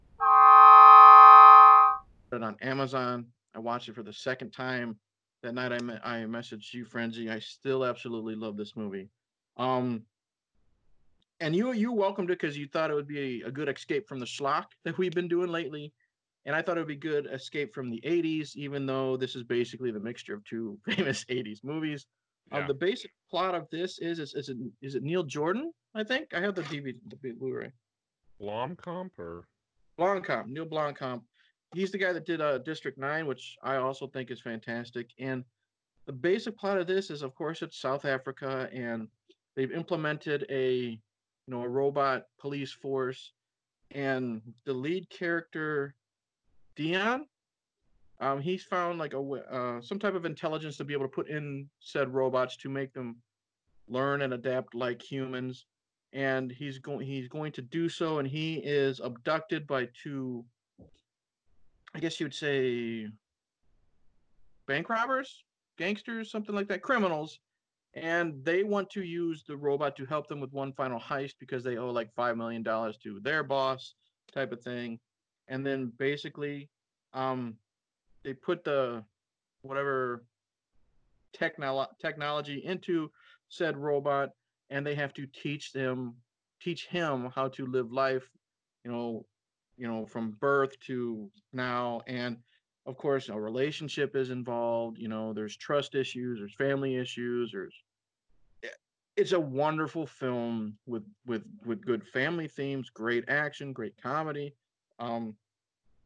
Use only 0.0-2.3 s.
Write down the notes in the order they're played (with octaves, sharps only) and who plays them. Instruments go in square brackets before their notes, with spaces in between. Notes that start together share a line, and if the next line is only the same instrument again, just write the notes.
[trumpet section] A4 G5 C6 C#6 D#6